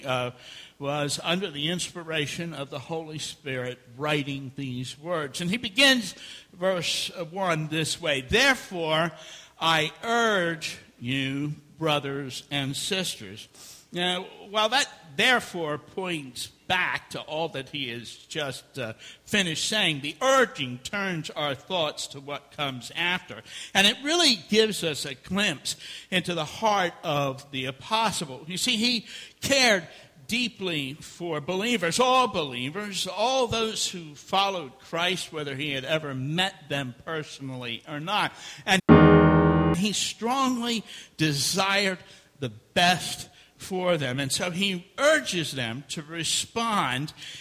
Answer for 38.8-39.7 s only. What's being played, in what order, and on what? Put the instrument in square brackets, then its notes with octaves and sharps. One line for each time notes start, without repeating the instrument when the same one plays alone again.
[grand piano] E2 D#3 G#3 B3 D#4